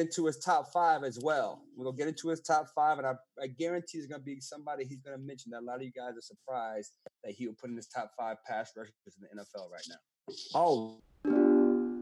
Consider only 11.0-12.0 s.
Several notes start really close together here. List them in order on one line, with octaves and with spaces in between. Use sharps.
D4 G4 B3 D5 F4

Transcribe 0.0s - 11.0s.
into his top five as well. We're gonna get into his top five, and I, I guarantee it's gonna be somebody he's gonna mention that a lot of you guys are surprised that he will put in his top five pass rushers in the NFL right now. Oh,